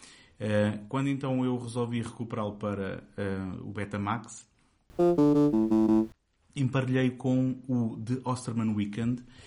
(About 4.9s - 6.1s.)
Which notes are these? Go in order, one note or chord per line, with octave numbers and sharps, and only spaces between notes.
F3
D3
D3
A2
A2
A2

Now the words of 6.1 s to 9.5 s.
emparelhei com o The Osterman Weekend